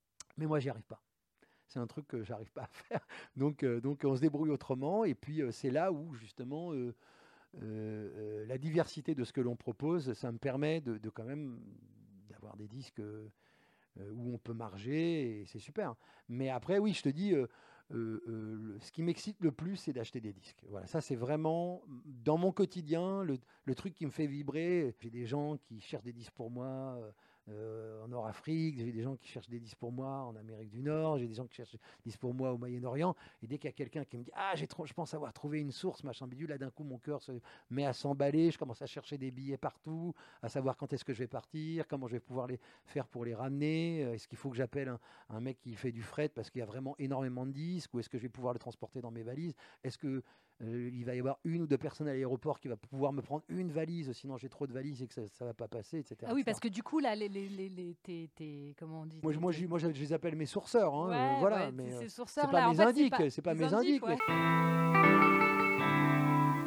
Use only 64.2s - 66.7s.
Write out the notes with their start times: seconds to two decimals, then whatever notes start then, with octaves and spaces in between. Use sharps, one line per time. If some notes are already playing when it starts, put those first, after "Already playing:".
Already playing: A4
64.28 E3 C4 E4
64.95 G4
65.03 G3 D4 A4
65.22 A4
65.41 A4
65.60 A4
65.78 D3 C4 E4